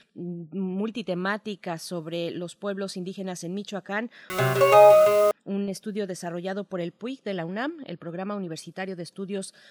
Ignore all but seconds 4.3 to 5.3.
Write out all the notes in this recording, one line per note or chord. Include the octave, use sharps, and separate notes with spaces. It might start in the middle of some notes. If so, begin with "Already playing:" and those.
Already playing: F#3
C3
C3
C#5
C#3 D#5
F#3
G#3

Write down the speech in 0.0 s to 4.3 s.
multitemática sobre los pueblos indígenas en Michoacán